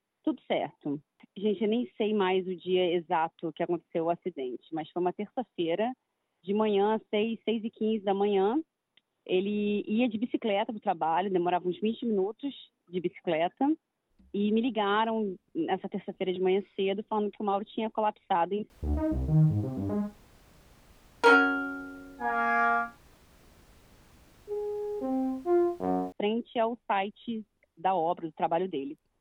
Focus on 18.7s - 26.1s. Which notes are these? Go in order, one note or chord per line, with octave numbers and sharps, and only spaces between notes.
D2
D#4
C2
D#3
G#2
C3
G2
G#3
F#3 C#4 A#4
A#3 G#5
G#4
C4
F4
F#2